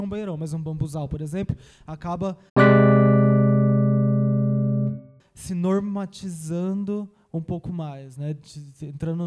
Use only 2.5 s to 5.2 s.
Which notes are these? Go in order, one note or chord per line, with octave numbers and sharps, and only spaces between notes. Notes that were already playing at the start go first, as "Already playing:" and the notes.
C3 G#3 D5 D6 F#6 B6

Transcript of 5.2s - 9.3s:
se normatizando um pouco mais, né? Entrando